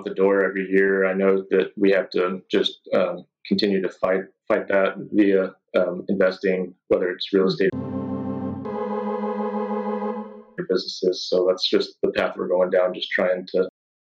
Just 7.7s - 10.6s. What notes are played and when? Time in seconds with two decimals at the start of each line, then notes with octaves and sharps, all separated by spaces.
7.73 G2 C3 A3 C4
8.65 G#3 A3 G#4 B4 C5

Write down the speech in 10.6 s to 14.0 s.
or businesses. So that's just the path we're going down. Just trying to